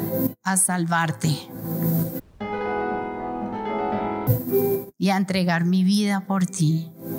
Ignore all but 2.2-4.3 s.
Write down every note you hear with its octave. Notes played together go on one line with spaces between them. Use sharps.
G#2 G#4
B4
G#4
E3 B3 F#4
F#4
G#2
E3 B3
G#2
A4
E3 A3 C#4 G#4
F#4
G#2 E4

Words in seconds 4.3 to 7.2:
y a entregar mi vida por ti.